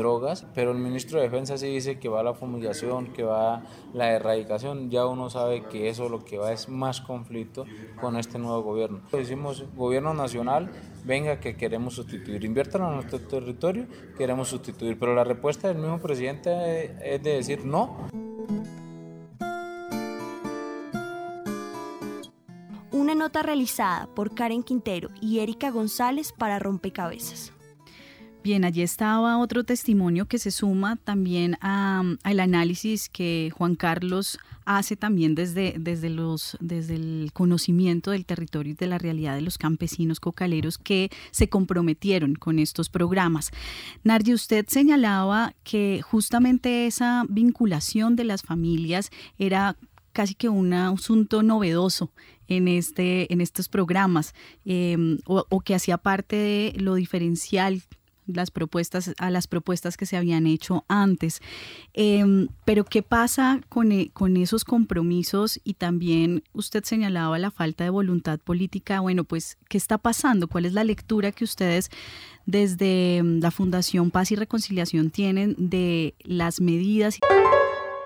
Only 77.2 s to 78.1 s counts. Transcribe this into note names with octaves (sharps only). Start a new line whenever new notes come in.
C#5
G4
A4
C6
C#5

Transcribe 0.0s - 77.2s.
drogas, pero el ministro de Defensa sí dice que va a la fumigación, que va a la erradicación. Ya uno sabe que eso lo que va es más conflicto con este nuevo gobierno. Decimos, gobierno nacional, venga que queremos sustituir, inviertan en nuestro territorio, queremos sustituir. Pero la respuesta del mismo presidente es de decir no. Una nota realizada por Karen Quintero y Erika González para Rompecabezas. Bien, allí estaba otro testimonio que se suma también al análisis que Juan Carlos hace también desde, desde, los, desde el conocimiento del territorio y de la realidad de los campesinos cocaleros que se comprometieron con estos programas. Nardi, usted señalaba que justamente esa vinculación de las familias era casi que un asunto novedoso en, este, en estos programas em, o, que hacía parte de lo diferencial las propuestas, a las propuestas que se habían hecho antes. Em, pero ¿qué pasa con, e, con esos compromisos? Y también usted señalaba la falta de voluntad política. Bueno, pues, ¿qué está pasando? ¿Cuál es la lectura que ustedes desde em, la Fundación Paz y Reconciliación tienen de las medidas